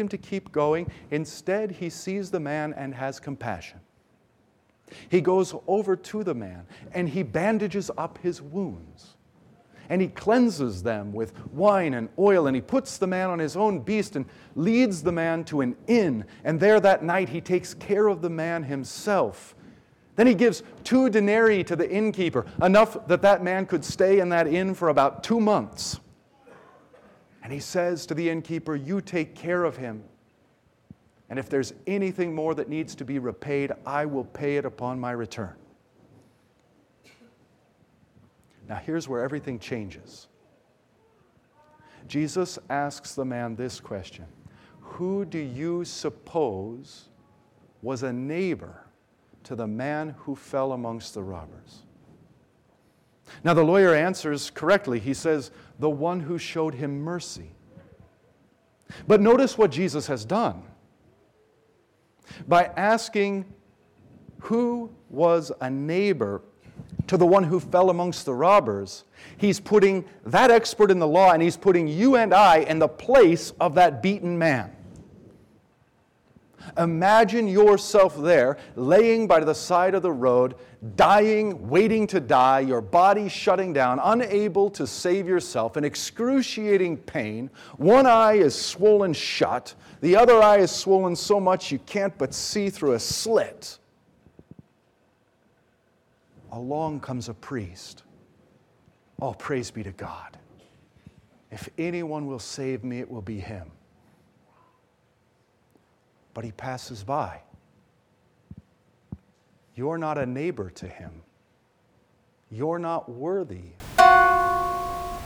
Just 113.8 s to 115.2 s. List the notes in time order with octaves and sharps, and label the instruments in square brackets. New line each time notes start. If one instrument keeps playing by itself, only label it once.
[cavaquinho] F4 F#4 F#5